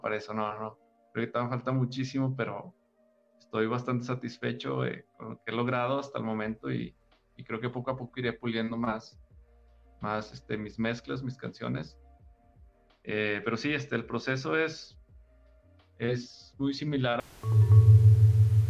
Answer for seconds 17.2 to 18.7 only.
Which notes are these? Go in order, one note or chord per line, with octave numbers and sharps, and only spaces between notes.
A2
G#2
F#2
A2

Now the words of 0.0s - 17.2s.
Para eso, no, no. Creo que todavía falta muchísimo, pero estoy bastante satisfecho con lo que he logrado hasta el momento y, y, creo que poco a poco iré puliendo más, más este, mis mezclas, mis canciones. Eh, pero sí, este, el proceso es, es muy similar